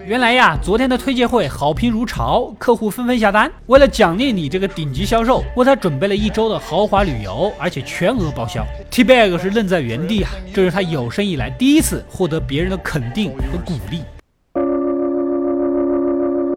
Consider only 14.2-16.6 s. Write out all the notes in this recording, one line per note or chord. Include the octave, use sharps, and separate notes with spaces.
C#4 F4 D5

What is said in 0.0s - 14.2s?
原来呀，昨天的推介会好评如潮，客户纷纷下单。为了奖励你这个顶级销售，为他准备了一周的豪华旅游，而且全额报销。T Bag 是愣在原地啊，这是他有生以来第一次获得别人的肯定和鼓励。